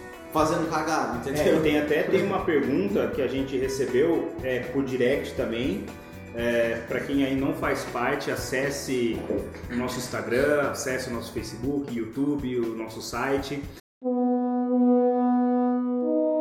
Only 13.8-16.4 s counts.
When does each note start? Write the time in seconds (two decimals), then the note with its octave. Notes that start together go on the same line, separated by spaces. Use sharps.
14.04 B3
14.70 B3
16.03 D#4